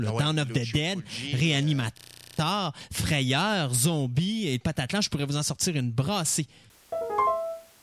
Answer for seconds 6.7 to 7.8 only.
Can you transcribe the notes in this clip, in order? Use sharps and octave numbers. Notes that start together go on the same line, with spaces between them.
E5
A#4
G#4
C6
E5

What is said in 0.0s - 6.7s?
Là. Ah ouais, Dawn of the Dead, Réanimateur, Frayeur, Zombie et Patatlan, je pourrais vous en sortir une brassée.